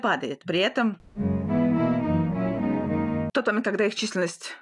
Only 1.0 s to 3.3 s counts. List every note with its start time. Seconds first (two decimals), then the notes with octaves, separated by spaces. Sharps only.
1.17 F#2 C#3 G#3
1.46 G#2 E3 B3 E4
1.74 B2 A#3 E4
2.03 F#2 E3 A#3 D#4
2.32 A#2 F#3 C#4 E4
2.60 F#2 C#3 G#3 B3 D#4
2.89 F#2 D#3 A#3 D#4